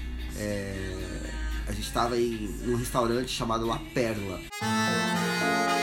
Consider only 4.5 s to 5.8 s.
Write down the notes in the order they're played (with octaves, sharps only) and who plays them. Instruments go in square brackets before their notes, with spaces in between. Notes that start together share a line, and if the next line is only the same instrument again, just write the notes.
[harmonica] G#4
[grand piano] A2 [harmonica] A3 A4
[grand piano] F3 A#3
[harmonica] A4
[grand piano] F3 [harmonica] G#3 G#4
[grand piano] A3 C#4 F4
[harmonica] G#3 G#4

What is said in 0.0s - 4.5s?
É, a gente tava em um restaurante chamado A Pérola.